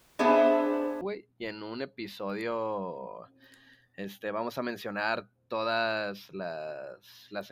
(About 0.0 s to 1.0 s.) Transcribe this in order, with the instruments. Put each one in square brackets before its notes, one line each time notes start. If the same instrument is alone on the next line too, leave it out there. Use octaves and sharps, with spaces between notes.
[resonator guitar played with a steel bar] B3 D4 G#4 C5 E5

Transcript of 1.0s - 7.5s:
güey. Y en un episodio, este, vamos a mencionar todas las, las